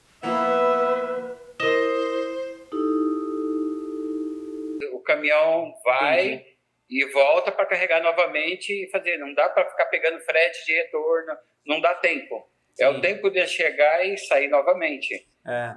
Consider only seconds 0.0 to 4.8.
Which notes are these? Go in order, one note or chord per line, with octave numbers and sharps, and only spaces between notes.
F3 A#3 B3 E4 B4 E5
E4 A#4 C5 D#5 E7
D#4 E4 G4 A4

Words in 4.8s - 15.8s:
o caminhão vai Entendi. E volta para carregar novamente e fazer. Não dá para ficar pegando frete de retorno, não dá tempo. Sim. É o tempo de chegar e sair novamente. É.